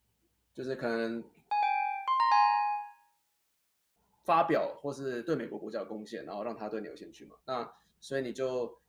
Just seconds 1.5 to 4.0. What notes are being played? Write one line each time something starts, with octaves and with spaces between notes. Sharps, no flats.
G#5
G5
C6
A#5
G#5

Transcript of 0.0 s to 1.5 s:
就是可能